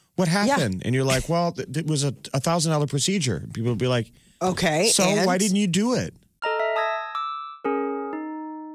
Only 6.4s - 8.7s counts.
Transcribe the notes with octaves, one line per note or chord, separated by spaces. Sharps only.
A4 D#5 A#5 F6
E5
A5 D#6 E6 G#6 A#6
D6 E6
C#4 G#4 A#4
D#4